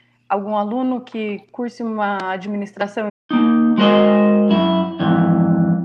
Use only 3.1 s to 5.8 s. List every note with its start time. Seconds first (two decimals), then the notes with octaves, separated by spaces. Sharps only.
3.31 A#3 D#4
3.78 G#3 F#4 A#4 C5 D#5
4.49 F#2 E4
5.00 F2 G#2 E3